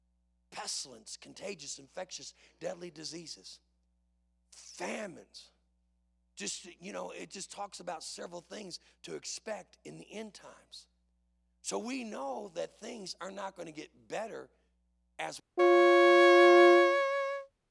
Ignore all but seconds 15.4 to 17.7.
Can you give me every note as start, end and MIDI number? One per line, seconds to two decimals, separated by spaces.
15.59 16.96 65
15.59 17.41 73